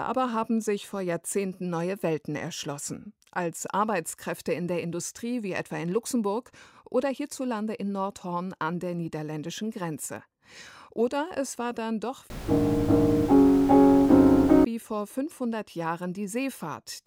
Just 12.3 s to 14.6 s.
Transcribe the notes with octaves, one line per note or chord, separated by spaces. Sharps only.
A#1 G#2 D#3
A#1 G#2 D#3
C#3 F#3 C#4 G#4
C#3 F#3 C#4 G#4
F2 C#3 F#3 C4 D#4
C#3 F#3 D#4